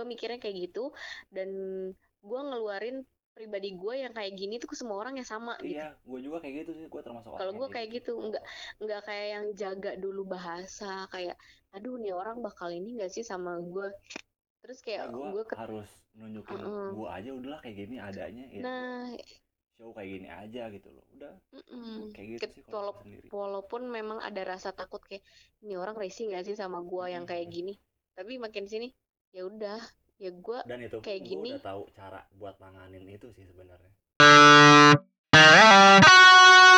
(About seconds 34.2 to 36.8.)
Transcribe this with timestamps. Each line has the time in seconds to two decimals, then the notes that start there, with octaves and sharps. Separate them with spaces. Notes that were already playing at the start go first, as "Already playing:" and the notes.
Already playing: D3
35.34 D#3
35.60 A3
35.71 G3
36.03 D#4
36.07 F#4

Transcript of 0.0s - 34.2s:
mikirnya kayak gitu dan gue ngeluarin pribadi gue yang kayak gini tuh ke semua orang yang sama gitu. Iya gua juga kayak gitu sih gua termasuk kalau gue kayak gitu. nggak nggak kayak yang jaga dulu bahasa kayak aduh nih orang bakal ini nggak sih sama gue terus Ya, kayak gua gue ke harus nunjukin Mm-mm. gua aja udahlah kayak gini adanya ya. Nah show kayak gini aja gitu loh udah. Mm-mm. kayak gitu Ket- sih kalau walau- gua sendiri. walaupun memang ada rasa takut kayak ini orang risih nggak sih sama gue yang kayak gini? Tapi makin sini ya udah ya gue dan itu kayak gua gini. udah tahu cara buat nanganin itu sih sebenarnya.